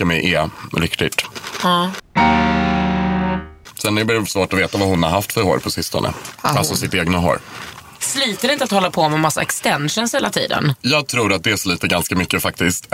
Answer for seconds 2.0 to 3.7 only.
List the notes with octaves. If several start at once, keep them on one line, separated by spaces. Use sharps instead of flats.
D#2 F#3 G5 A#5 C#7